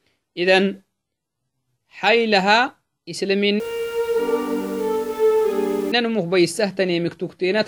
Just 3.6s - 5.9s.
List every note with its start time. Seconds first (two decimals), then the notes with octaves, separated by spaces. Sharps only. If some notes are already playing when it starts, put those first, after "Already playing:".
Already playing: A#4
4.16 G3 B3 D4
4.79 A4
5.10 A4
5.42 G3 A#3 D4 G#4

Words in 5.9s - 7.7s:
نمخ بيستهتني مكتوكتينات